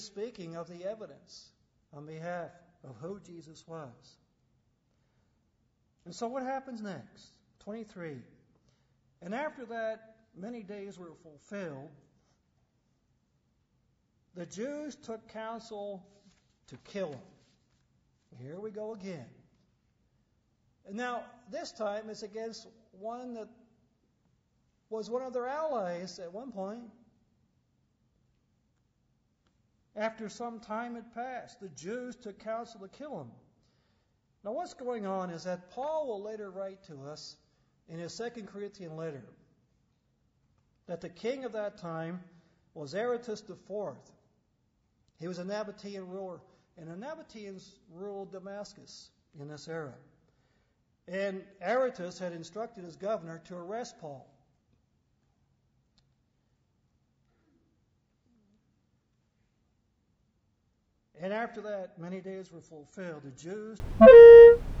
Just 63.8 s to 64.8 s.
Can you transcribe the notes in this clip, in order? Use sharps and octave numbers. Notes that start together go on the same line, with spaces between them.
A3
C5
A#4